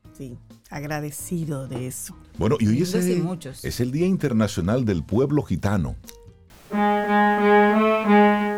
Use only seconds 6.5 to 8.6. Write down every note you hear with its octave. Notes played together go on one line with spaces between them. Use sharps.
G#3
G#3
G#3
A3
G#3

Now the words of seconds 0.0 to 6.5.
Sí, agradecido de eso. Bueno, y hoy es el, es el Día Internacional del Pueblo Gitano.